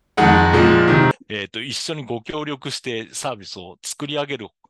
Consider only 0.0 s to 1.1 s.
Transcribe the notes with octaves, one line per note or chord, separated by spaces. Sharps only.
F2 D#3 G#3 F#5
A#2 F3 G#3
C3 D#3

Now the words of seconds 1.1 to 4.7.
えっ、と、一緒にご協力してサービスを作り上げる、